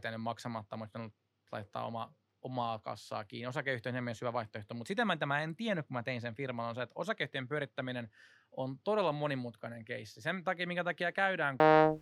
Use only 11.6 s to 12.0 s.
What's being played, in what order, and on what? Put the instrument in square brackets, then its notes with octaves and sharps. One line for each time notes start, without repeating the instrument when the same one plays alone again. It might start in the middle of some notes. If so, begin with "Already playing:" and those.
Already playing: [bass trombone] D#3